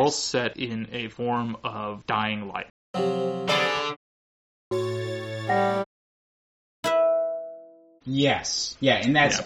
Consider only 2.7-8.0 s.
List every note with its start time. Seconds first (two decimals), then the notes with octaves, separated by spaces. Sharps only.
2.94 C3 F3 F#3 G4 C5
3.48 D3 B3 G#4 D5
4.71 A2 F#4 C#5 A6
5.49 G3 F#5 G5 A#6
6.84 E4 B4 E5